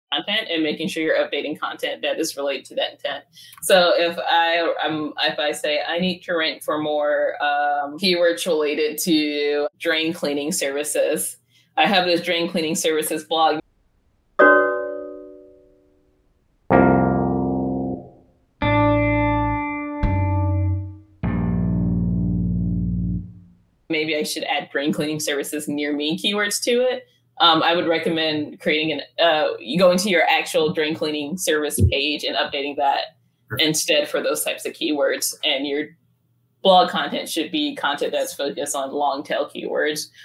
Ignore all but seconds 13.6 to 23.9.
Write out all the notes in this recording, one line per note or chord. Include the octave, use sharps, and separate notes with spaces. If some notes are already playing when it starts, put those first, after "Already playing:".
D4 F#4 B4 C#5 D5 D#6
C2 F2 A#3
A1 D4
F#2 D#4
A#1 G2